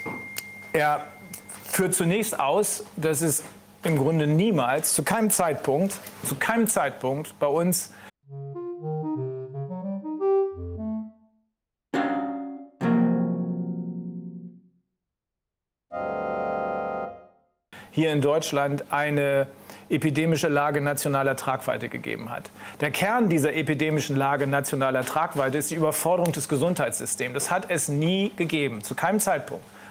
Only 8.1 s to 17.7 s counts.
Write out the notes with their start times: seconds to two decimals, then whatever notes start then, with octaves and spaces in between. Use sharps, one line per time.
8.26 C#3
8.55 F4
8.78 D#3
9.03 D#4
9.16 C3
9.53 C#3
9.69 F#3
9.83 G3
10.03 D#4
10.20 G4
10.54 F2
10.77 A3
11.94 C#4 D4 F#4 F5
12.81 C3 F3 F#3 A#3
15.93 D2 G2 F#3 C4 D#5 F5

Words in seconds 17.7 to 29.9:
hier in Deutschland eine epidemische Lage nationaler Tragweite gegeben hat. Der Kern dieser epidemischen Lage nationaler Tragweite ist die Überforderung des Gesundheitssystems. Das hat es nie gegeben, zu keinem Zeitpunkt.